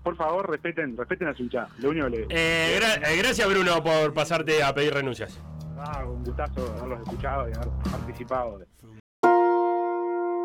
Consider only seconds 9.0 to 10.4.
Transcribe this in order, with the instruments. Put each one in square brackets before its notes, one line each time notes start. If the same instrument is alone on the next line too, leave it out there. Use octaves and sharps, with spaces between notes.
[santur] F4 A#4